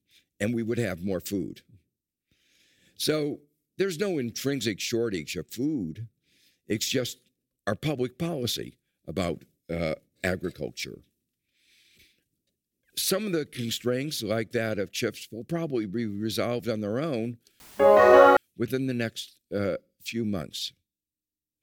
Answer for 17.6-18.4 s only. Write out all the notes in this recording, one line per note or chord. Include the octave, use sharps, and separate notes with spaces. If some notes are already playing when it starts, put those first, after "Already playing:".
G#3 G#4 C#5
F#4 B4 D#5
C#4 C#5 F#5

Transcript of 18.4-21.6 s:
within the next uh, few months.